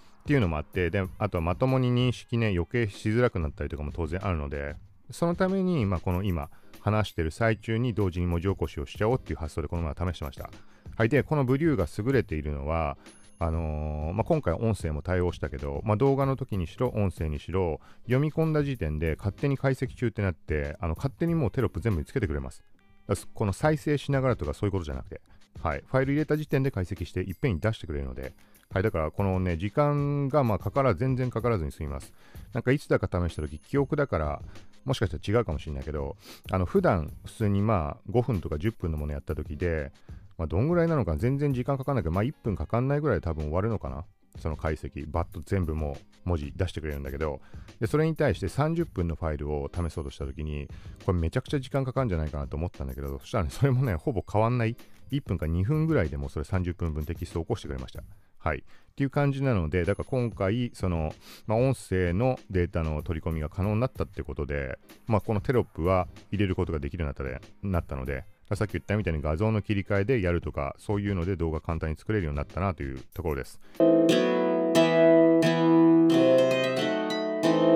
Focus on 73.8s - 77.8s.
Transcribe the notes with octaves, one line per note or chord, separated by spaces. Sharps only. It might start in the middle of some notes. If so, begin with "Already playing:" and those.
Already playing: E3 A3 C4 D#4
F#3 B3 E4
E3 B3 E4 E5
E3 B3 E4
C3 F#3 C4
C5
D#5
E5
F#3 A3 D#4 F#5
B5
E3 A3 C4 D#4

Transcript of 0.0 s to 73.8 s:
っていうのもあって、で、あとはまともに認識ね、余計しづらくなったりとかも当然あるので、そのために、まあ、この今、話してる最中に同時に文字起こしをしちゃおうっていう発想でこのまま試してました。はい。で、このブリューが優れているのは、あのー、まあ、今回音声も対応したけど、まあ、動画の時にしろ、音声にしろ、読み込んだ時点で勝手に解析中ってなって、あの、勝手にもうテロップ全部につけてくれます。この再生しながらとかそういうことじゃなくて、はい。ファイル入れた時点で解析していっぺんに出してくれるので、はい。だからこのね、時間がまあかからず、全然かからずに済みます。なんかいつだか試した時、記憶だから、もしかしたら違うかもしれないけど、あの、普段普通にまあ5分とか10分のものやった時で、まあ、どんぐらいなのか全然時間かかんないけど、まあ、1分かかんないぐらいで多分終わるのかな。その解析、バッと全部もう文字出してくれるんだけど、で、それに対して30分のファイルを試そうとしたときに、これめちゃくちゃ時間かかるんじゃないかなと思ったんだけど、そしたらね、それもね、ほぼ変わんない。1分か2分ぐらいでもそれ30分分テキストを起こしてくれました。はい。っていう感じなので、だから今回、その、まあ、音声のデータの取り込みが可能になったってことで、まあ、このテロップは入れることができるようになったでなったので、さっき言ったみたいに画像の切り替えでやるとか、そういうので動画簡単に作れるようになったなというところです。